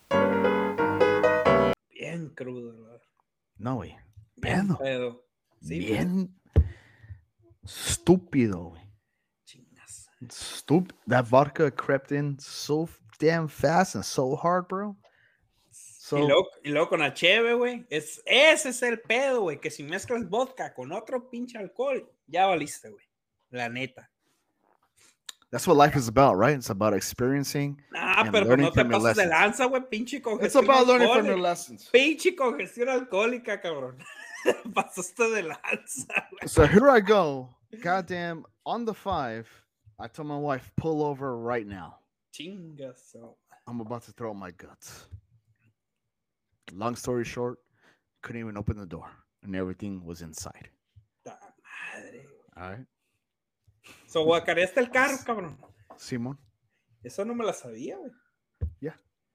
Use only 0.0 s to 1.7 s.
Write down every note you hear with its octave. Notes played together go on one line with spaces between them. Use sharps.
G1 G2 G3 A#3 C#4 C#5
B4
A#4
G#4 B4
G#1 G2 D#3 A#4
G#4 B4
B4 D#5
D#2 C#3 G3 B3 C#5 E5